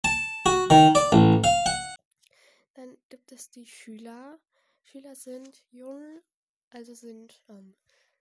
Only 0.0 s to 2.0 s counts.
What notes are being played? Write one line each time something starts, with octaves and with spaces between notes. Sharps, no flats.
A5
F#4
D#3
D5
A1
F5
F#5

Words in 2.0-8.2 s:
Dann gibt es die Schüler. Schüler sind jung, also sind, ähm,